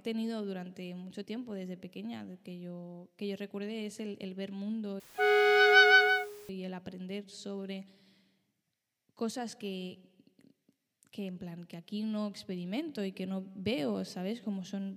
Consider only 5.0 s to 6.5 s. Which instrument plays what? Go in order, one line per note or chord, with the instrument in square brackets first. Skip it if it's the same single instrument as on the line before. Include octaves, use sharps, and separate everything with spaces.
[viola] G#4 [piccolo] F#5